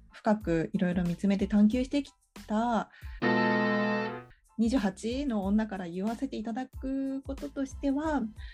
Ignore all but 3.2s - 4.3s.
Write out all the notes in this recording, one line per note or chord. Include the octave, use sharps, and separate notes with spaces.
B2 G#3 B3 F4 A4 A5 A#6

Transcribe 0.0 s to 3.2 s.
深くいろいろ見つめて探求してきた